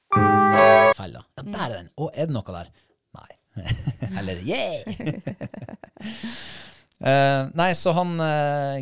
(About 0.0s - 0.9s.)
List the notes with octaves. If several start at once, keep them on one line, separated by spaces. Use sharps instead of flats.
G#2 G4 D6
A3 E4 C#5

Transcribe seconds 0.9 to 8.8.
fella? Ja, der er den. Å, er det noe der? Nei. Eller yeah! uh, nei, så han uh,